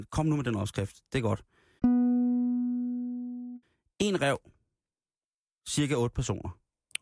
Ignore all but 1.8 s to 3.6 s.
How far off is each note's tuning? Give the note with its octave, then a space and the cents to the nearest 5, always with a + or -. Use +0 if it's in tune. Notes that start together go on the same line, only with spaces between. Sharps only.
B3 -10